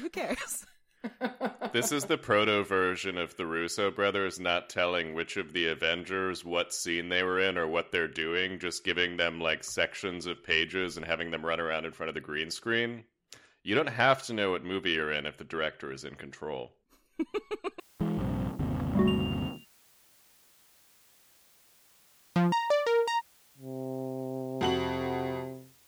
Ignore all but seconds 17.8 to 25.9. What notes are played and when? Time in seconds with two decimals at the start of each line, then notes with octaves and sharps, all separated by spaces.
18.01 E3 G#3
18.18 A#1 G2 C3
18.59 G1 D#2 C3
18.95 G3 A3 F#4
19.08 F7
22.36 F3
22.52 A#5
22.70 D5
22.86 A#4
23.07 A#5
23.58 C3
24.61 F2 F#4 F#7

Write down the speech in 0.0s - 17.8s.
Who cares? this is the proto version of the Russo brothers not telling which of the Avengers what scene they were in or what they're doing, just giving them like sections of pages and having them run around in front of the green screen. You don't have to know what movie you're in if the director is in control.